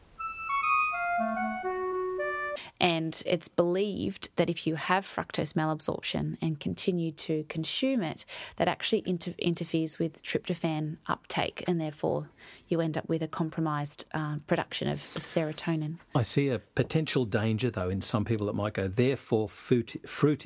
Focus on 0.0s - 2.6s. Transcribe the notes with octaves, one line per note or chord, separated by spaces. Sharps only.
E6
C#6
D#6
F5
A3
F#5
F#4
F#4
D5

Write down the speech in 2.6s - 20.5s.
And it's believed that if you have fructose malabsorption and continue to consume it, that actually inter- interferes with tryptophan uptake and therefore you end up with a compromised uh, production of, of, serotonin. I see a potential danger, though, in some people that might go, therefore, fruit, fruit